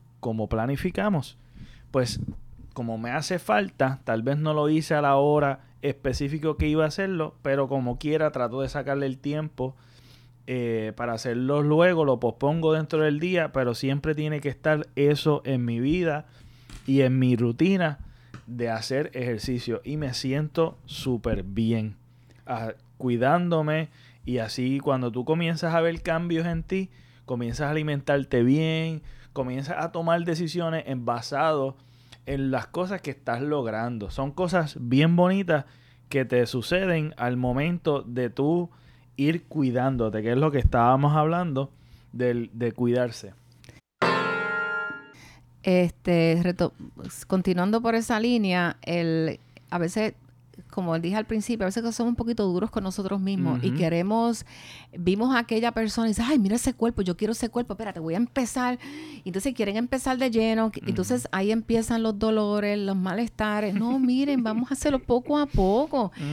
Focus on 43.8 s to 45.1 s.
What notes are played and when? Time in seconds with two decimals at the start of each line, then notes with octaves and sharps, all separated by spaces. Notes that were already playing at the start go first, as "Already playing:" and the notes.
44.02 C3 F3 G3 G#3 A#3 A4 B4 F6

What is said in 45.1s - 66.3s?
Este, continuando por esa línea, el, a veces como dije al principio, a veces somos un poquito duros con nosotros mismos y queremos, vimos a aquella persona y dice, ay, mira ese cuerpo, yo quiero ese cuerpo, espérate, voy a empezar. Entonces quieren empezar de lleno, entonces ahí empiezan los dolores, los malestares. No, miren, vamos a hacerlo poco a poco.